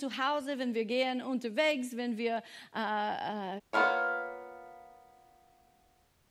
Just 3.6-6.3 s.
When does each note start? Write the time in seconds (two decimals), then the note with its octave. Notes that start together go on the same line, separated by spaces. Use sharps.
3.73 A#3 B3 E4 F4 C#5